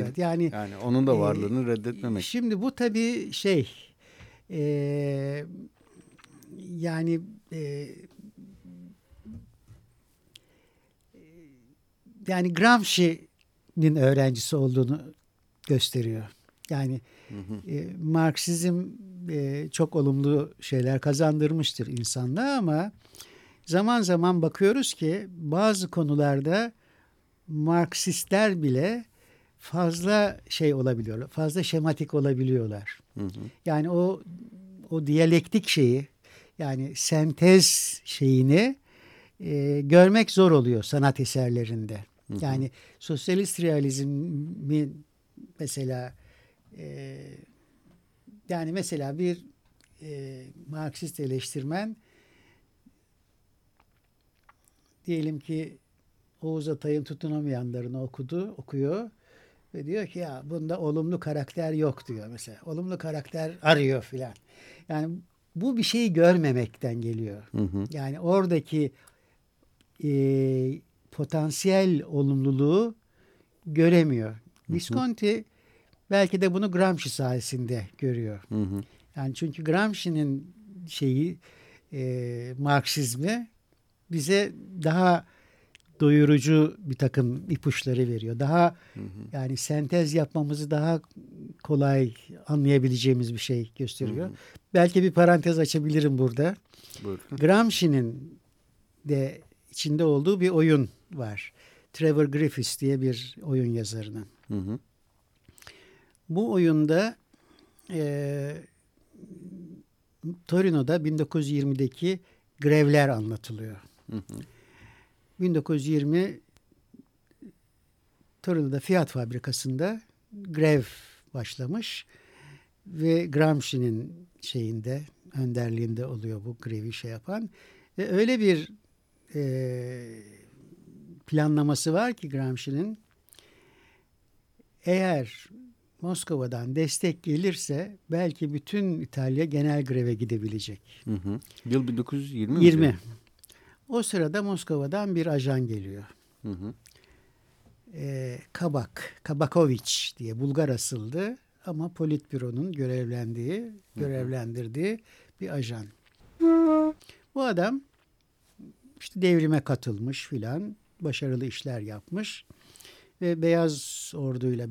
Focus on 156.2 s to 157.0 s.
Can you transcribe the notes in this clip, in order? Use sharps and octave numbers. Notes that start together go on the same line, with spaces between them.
E4
D#4